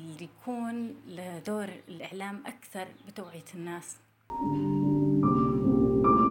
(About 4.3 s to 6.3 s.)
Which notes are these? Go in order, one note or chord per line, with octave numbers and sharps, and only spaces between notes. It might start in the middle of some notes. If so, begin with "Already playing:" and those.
Already playing: A#5
D3 G3 D4
D3 G3 D4
C2 A#2 G3 C4 D6
C2 A#2 G3 C4
A#2 A3 C4 E4 D6